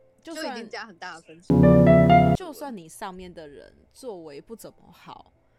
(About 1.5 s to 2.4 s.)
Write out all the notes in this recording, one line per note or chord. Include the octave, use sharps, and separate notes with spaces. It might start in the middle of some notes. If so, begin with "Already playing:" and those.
Already playing: E2 C#3 F3
D5
E5
F5